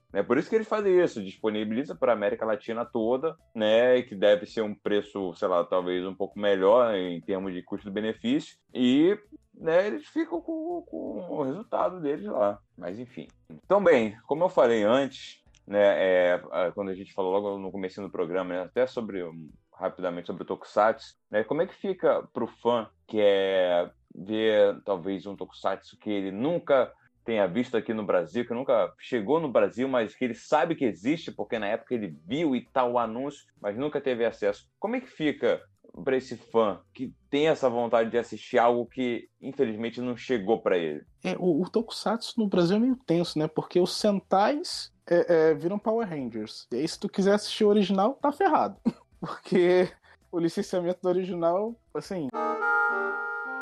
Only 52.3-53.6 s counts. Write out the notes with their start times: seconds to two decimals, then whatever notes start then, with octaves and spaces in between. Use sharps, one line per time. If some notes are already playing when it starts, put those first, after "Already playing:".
52.33 A#3 D#4 G#4 A4
52.60 G#4 A#4
52.89 A#3 D4 G4
53.45 C4